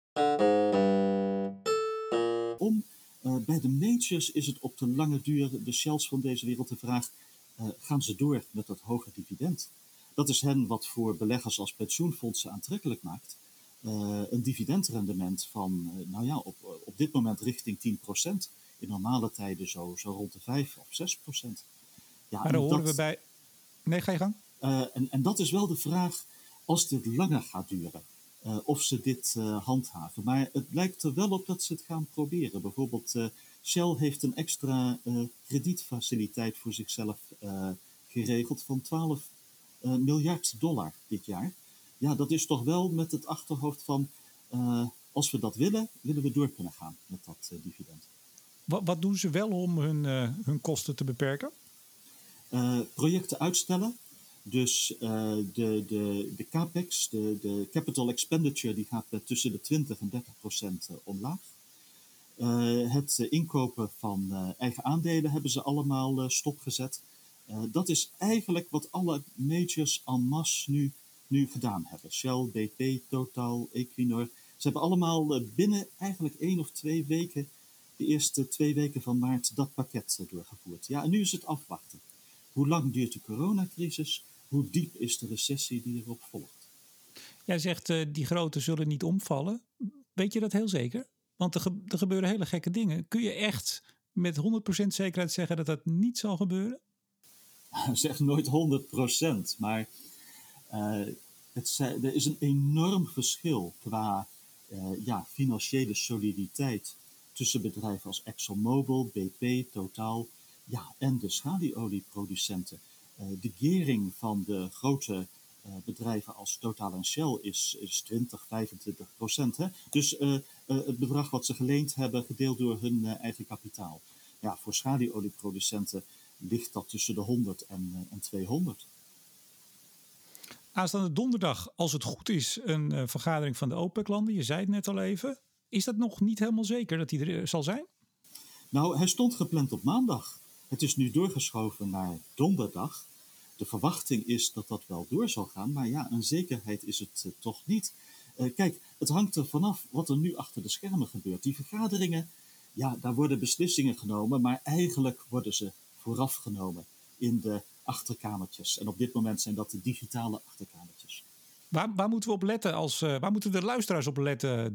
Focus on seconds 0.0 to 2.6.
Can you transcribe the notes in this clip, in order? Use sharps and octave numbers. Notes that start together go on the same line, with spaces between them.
D3
G#2
G2
A4
A#2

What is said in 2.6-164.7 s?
om. Uh, bij de majors is het op de lange duur, de shells van deze wereld, de vraag: uh, gaan ze door met dat hoge dividend? Dat is hen wat voor beleggers als pensioenfondsen aantrekkelijk maakt. een dividendrendement van, nou ja, op, op dit moment richting 10%. In normale tijden zo, zo rond de 5 of 6%. Ja, maar dan horen dat, we bij. Nee, ga je gang. en, en dat is wel de vraag als dit langer gaat duren. Uh, of ze dit uh, handhaven. Maar het lijkt er wel op dat ze het gaan proberen. Bijvoorbeeld uh, Shell heeft een extra kredietfaciliteit voor zichzelf geregeld van 12 miljard dollar dit jaar. Ja, dat is toch wel met het achterhoofd van als we dat willen, willen we door kunnen gaan met dat dividend. Wat, wat, doen ze wel om hun, hun kosten te beperken? projecten uitstellen, dus uh, de, de, de capex, de, de capital expenditure, die gaat tussen de 20 en 30 procent uh, omlaag. Uh, het inkopen van eigen aandelen hebben ze allemaal stopgezet. dat is eigenlijk wat alle majors en masse nu, nu gedaan hebben. Shell, BP, Total, Equinor. Ze hebben allemaal binnen eigenlijk één of twee weken, de eerste twee weken van maart, dat pakket doorgevoerd. Ja, en nu is het afwachten. Hoe lang duurt de coronacrisis? Hoe diep is de recessie die erop volgt? Jij zegt uh, die grote zullen niet omvallen. Weet je dat heel zeker? Want er, er gebeuren hele gekke dingen. Kun je echt met 100% zekerheid zeggen dat dat niet zal gebeuren? zeg nooit 100%, maar uh, het, er is een enorm verschil qua uh, ja, financiële soliditeit tussen bedrijven als ExxonMobil, BP, Total ja, en de schalieolieproducenten. Eh, de gering van de grote uh, bedrijven als Total en Shell is, is 20, 25 procent. Hè? Dus uh, het bedrag wat ze geleend hebben, gedeeld door hun eigen kapitaal. Ja, voor schalieolieproducenten ligt dat tussen de 100 en, en 200. Aanstaande donderdag, als het goed is, een uh, vergadering van de OPEC-landen. Je zei het net al even. Is dat nog niet helemaal zeker dat die er zal zijn? Nou, hij stond gepland op maandag. Het is nu doorgeschoven naar donderdag. De verwachting is dat dat wel door zal gaan, maar ja, een zekerheid is het uh, toch niet. Uh, kijk, het hangt er vanaf wat er nu achter de schermen gebeurt. Die vergaderingen, ja, daar worden beslissingen genomen, maar eigenlijk worden ze vooraf genomen in de achterkamertjes. En op dit moment zijn dat de digitale achterkamertjes. Waar, waar moeten we op letten als, uh, waar moeten de luisteraars op letten